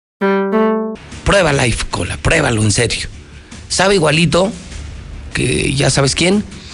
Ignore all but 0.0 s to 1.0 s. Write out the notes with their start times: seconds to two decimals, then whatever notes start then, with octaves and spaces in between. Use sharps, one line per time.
0.21 G3
0.52 A3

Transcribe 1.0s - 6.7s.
prueba Life Cola, pruébalo en serio. Sabe igualito que ya sabes quién,